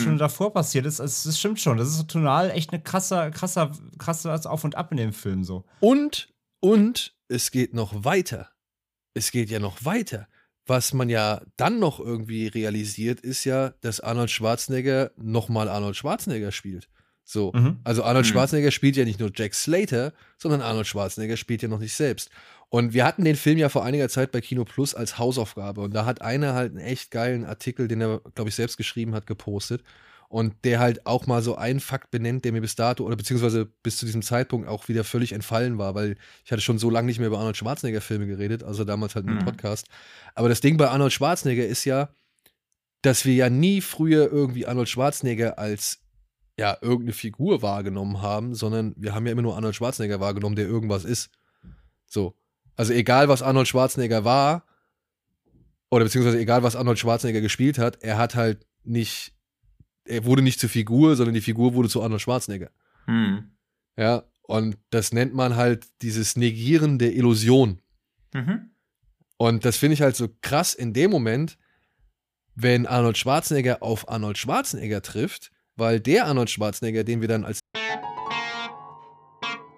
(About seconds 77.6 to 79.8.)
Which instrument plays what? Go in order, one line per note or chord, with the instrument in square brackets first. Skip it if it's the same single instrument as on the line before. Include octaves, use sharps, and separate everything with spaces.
[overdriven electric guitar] A3
[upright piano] F#5 G#5
G#5 A#5
A5 B5
C#6
[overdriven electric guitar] A#3 [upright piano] A#5 C6
[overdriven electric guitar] A#3 [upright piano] B5 C#6